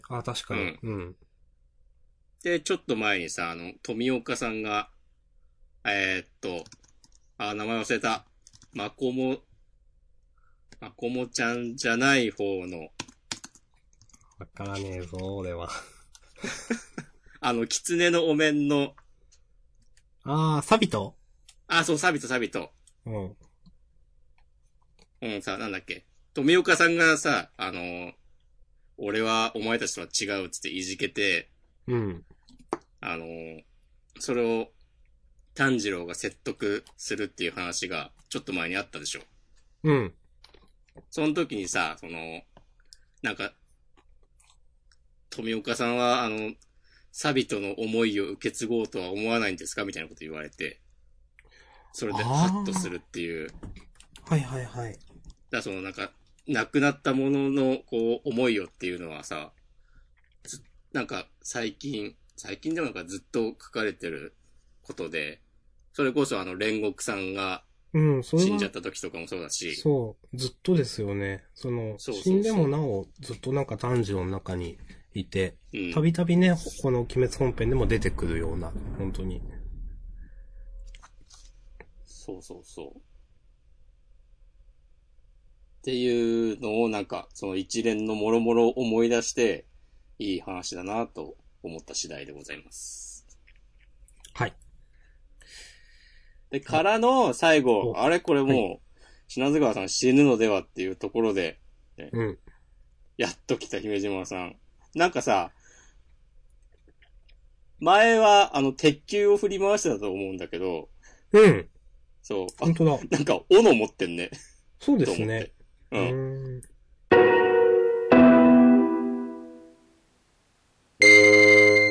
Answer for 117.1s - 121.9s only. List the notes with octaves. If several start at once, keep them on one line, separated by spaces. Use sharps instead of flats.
F#4 A#4 B4
B3 E4 G4 B4 E5
G#2 C7